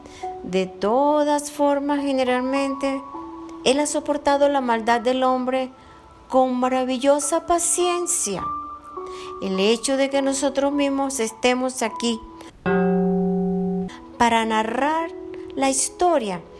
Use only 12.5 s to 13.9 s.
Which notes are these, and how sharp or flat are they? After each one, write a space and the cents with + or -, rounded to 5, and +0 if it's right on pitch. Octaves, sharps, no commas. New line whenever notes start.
F#3 -35 G4 +0 F#5 +0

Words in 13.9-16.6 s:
para narrar la historia.